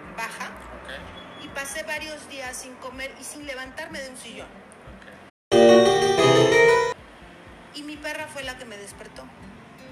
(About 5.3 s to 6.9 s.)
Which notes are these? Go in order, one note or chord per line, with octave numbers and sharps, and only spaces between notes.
A#2 G4
F#4
G4
G4
C3 E3 G#4
A4
A#4
B4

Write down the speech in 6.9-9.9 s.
Y mi perra fue la que me despertó.